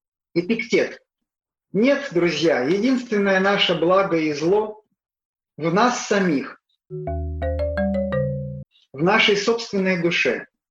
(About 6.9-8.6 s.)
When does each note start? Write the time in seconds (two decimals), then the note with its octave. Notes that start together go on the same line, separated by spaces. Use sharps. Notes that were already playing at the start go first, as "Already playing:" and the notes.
Already playing: D#3 F#4
7.07 D#2
7.42 D#2 C5
7.59 D5
7.77 G3 D5
7.94 C#5
8.12 C#3 C5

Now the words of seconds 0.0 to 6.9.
Эпиктет. Нет, друзья, единственное наше благо и зло в нас самих,